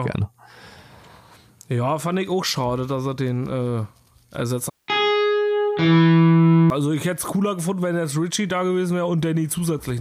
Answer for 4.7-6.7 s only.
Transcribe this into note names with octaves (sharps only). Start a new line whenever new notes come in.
G#4
E3